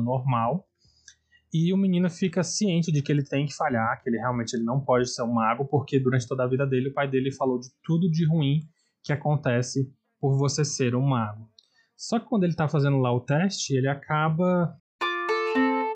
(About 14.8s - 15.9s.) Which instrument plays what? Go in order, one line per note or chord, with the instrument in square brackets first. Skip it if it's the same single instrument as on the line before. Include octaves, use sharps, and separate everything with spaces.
[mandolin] F4 D6
A4
C4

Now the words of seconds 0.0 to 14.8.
normal. E o menino fica ciente de que ele tem que falhar, que ele realmente ele não pode ser um mago, porque durante toda a vida dele o pai dele falou de tudo de ruim que acontece por você ser um mago. Só que quando ele tá fazendo lá o teste, ele acaba.